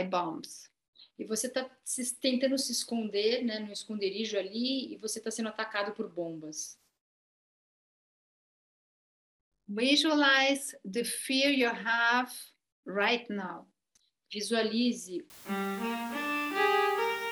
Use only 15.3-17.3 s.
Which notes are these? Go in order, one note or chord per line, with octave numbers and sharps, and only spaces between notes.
G3
A#3
D4
G4 G#4
A#4